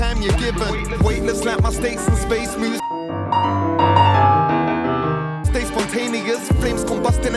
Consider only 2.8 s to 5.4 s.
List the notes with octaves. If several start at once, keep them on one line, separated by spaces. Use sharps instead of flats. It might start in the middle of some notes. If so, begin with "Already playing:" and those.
Already playing: A#5
E3
G1
G1
A#5
G2 B5
E3
G1 A#5
G1 A#5
A5
C3 G#5
D#3
E2
E2
C3
D#3